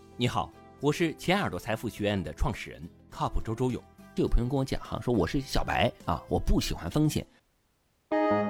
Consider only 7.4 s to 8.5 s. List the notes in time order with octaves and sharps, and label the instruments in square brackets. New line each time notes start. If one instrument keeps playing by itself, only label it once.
[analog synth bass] D#4 [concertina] G#4 D#5
[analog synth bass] G#2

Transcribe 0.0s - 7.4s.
你好，我是钱耳朵财富学院的创始人，靠谱周周勇。就有朋友跟我讲哈，说我是小白啊，我不喜欢风险。